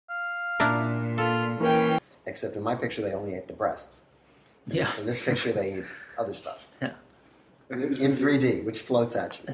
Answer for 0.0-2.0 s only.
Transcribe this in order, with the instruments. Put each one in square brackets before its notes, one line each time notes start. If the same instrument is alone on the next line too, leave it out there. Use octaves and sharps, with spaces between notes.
[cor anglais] F5
[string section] A#2 [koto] D4 E4 A#4
[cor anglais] F4 [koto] A4
[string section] E3 G5 [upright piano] A#3 [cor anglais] C#4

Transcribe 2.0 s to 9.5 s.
except in my picture they only ate the breasts. Yeah. In this picture they eat other stuff Yeah, And have you in seen- 3D, which floats at you.